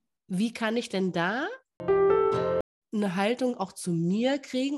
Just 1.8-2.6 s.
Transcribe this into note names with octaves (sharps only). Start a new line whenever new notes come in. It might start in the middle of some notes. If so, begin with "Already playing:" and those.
Already playing: F2 C3 F3 D#4
G4
A4
F2 C3 F3 C4 D#4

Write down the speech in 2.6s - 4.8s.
eine Haltung auch zu mir kriegen?